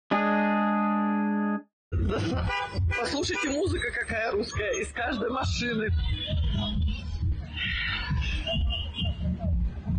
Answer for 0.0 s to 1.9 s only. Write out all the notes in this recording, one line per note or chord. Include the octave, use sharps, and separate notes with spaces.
G#3 D4 G#4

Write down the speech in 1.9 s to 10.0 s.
Послушайте, музыка какая русская из каждой машины.